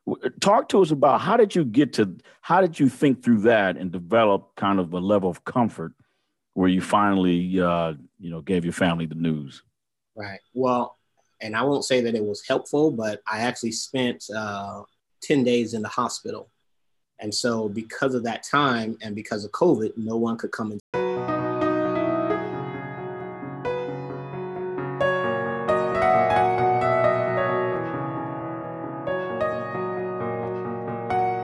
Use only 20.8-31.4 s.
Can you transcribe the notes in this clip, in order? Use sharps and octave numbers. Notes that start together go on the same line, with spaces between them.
F#3 B4
B2
D#4
B2
F#3 D#4
F#3
E4
B2
F#3 G#4
C#3
C#3
F#3
F#3
C#3
F#3 B4
C#3
C#3
F#3
F#3
C#3
F#3 C#5
A#2
A#2
F#3 D#5
F#3 E5
F#5
A#2
G#5
F#3 F#5
B2 F#5
B2 E5
F#3 D#5
F#3
C#5
B2
E3
C#3
C#3
E3
E3
C#3
F#3 C#5
A#2
D#5
A#2
F#3
F#3
A#2
F#3
A#2
A#2
F#3 F#5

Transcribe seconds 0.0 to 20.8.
Talk to us about how did you get to how did you think through that and develop kind of a level of comfort where you finally uh, you know gave your family the news. Right. Well, and I won't say that it was helpful, but I actually spent uh, ten days in the hospital and so, because of that time and because of COVID, no one could come and